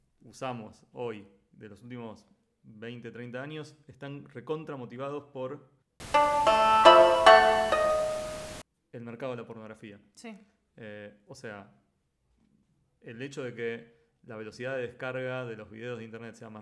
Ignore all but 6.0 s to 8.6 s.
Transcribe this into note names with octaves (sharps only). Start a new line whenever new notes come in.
D4
A3
F3 A3 E5 B5
A3 F#5 C#6
D#5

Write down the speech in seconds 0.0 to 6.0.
usamos hoy, de los últimos 20, 30 años, están recontra motivados por